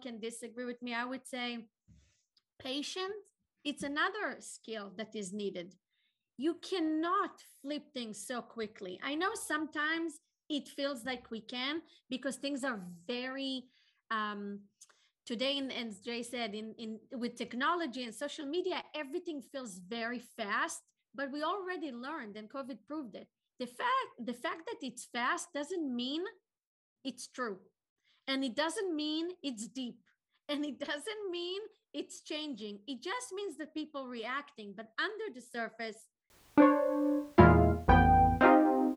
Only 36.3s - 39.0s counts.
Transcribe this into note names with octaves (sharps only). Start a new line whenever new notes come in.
D4 C5 C#5
E2 A#2 G#3 E4 F4 F5
A1 F2 B3 G5
C4 D#4 F4 G4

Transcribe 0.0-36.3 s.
can disagree with me i would say patience it's another skill that is needed you cannot flip things so quickly. I know sometimes it feels like we can because things are very um, today and as jay said in, in with technology and social media everything feels very fast but we already learned and covid proved it. The fact the fact that it's fast doesn't mean it's true. And it doesn't mean it's deep. And it doesn't mean it's changing. It just means that people reacting but under the surface